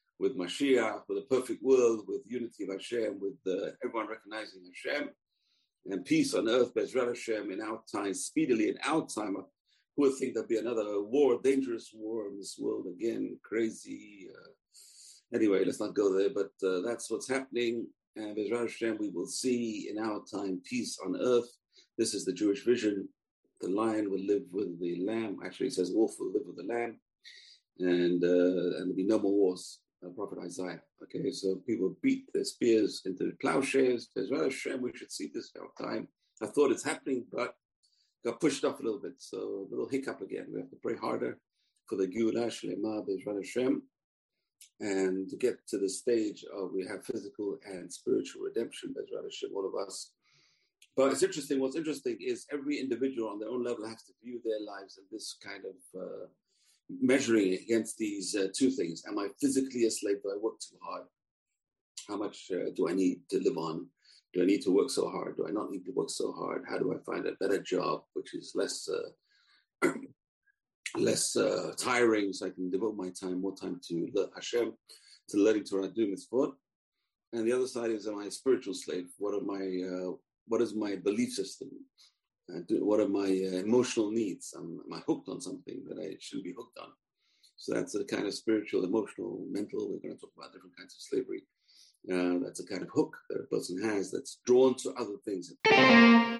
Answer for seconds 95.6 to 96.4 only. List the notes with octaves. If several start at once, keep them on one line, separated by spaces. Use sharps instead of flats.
A4
G4
C4
C5
A#3